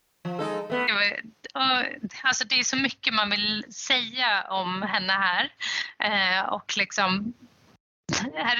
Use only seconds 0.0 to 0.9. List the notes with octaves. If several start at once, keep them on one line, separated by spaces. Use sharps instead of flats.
F3
G#3 D#4 A4
A3 B3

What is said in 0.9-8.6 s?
jag var, och, alltså det är så mycket man vill säga om henne här. Eh, och liksom, här